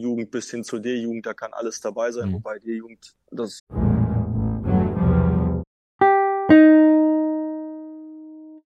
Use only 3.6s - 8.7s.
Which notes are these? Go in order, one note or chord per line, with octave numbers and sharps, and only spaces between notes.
A1 E2 A#2 G3 G#3
A1
G1 E2 G2 B2 F#3 A3
B1 E2 C3 F3 G3
G4
D#4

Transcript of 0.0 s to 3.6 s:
Jugend bis hin zur D-Jugend, da kann alles dabei sein, mhm. wobei D-Jugend das